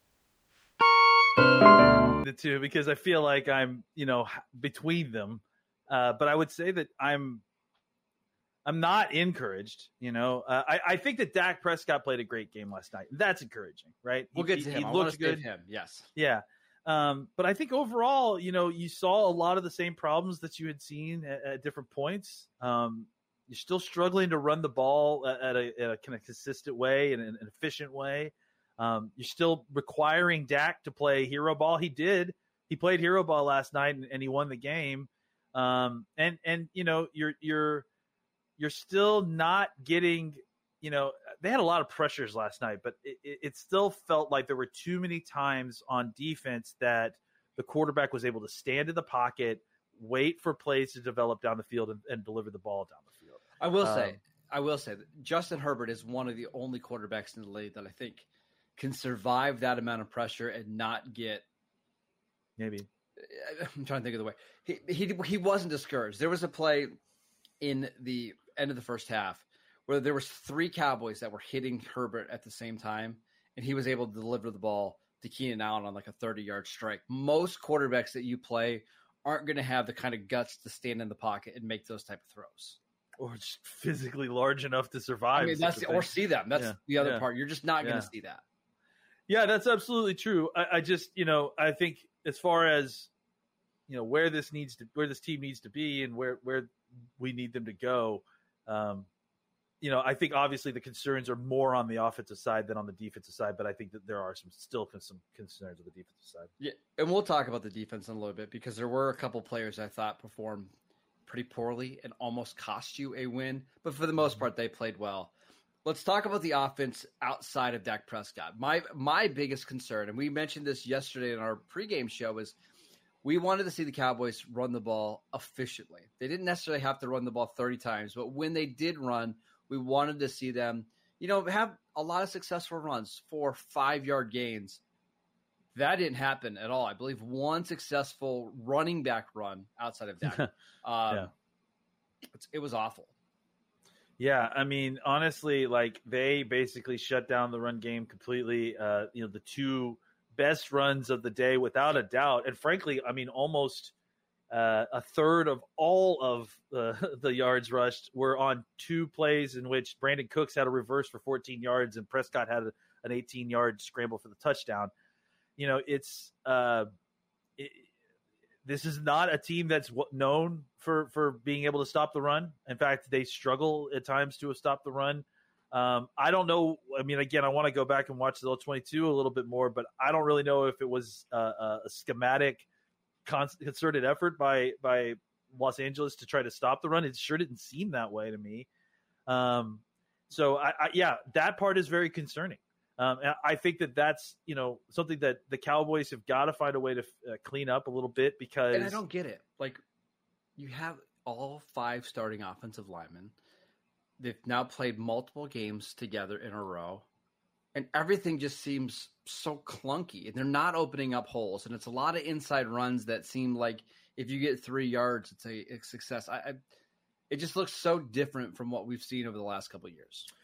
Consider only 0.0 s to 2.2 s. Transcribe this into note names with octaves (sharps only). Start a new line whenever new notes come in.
A#4 C#6
C3 D4 B4 C5 F6
G#3 B3 D4 G4 E5 C6
D2 B2 D5